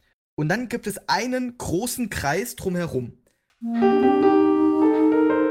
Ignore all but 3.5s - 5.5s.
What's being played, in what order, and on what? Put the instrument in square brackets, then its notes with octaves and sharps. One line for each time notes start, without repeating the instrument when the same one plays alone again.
[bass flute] A#3
[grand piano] G4
[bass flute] D4
[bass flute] C4 [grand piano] G4
[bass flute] D4
[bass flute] D#4 [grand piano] G4
[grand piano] A4
A#4
C5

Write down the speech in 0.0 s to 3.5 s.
Und dann gibt es einen großen Kreis drumherum.